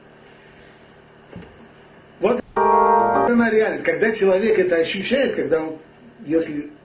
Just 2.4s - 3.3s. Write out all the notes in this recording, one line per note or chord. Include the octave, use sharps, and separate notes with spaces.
G#3 A3 G4 A#4
F5
A#5
A#2
C#4 G4 D#5 G5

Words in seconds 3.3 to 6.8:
она реальность. Когда человек это ощущает, когда он, если